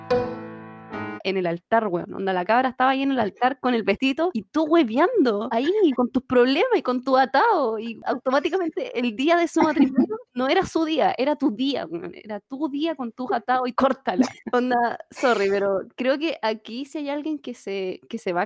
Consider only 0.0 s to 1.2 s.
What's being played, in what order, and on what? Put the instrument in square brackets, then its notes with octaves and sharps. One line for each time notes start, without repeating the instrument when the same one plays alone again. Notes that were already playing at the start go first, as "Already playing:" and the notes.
Already playing: [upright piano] A2 E3
[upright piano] A2 E3 A3 [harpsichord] B3
[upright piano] A2 G#3 D#4 A4